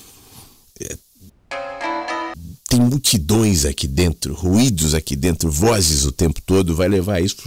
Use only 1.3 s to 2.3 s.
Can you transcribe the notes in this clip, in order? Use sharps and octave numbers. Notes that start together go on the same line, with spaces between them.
C#3 C4
A#3 D4 E4 F#4
B3 E4 D#5